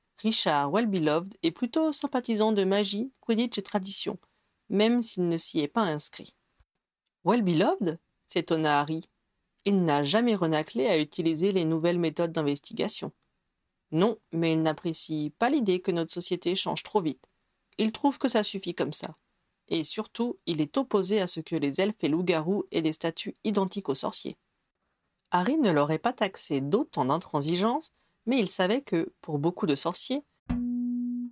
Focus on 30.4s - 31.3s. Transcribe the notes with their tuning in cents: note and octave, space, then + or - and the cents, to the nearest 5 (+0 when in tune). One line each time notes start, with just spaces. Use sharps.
B3 -25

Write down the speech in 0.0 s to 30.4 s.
Richard Wellbeloved est plutôt sympathisant de magie, Quidditch et tradition, même s'il ne s'y est pas inscrit. Wellbeloved s'étonna Harry. Il n'a jamais renaclé à utiliser les nouvelles méthodes d'investigation. Non, mais il n'apprécie pas l'idée que notre société change trop vite. Il trouve que ça suffit comme ça. Et surtout, il est opposé à ce que les elfes et loups-garous aient des statuts identiques aux sorciers. Harry ne l'aurait pas taxé d'autant d'intransigeance, mais il savait que, pour beaucoup de sorciers,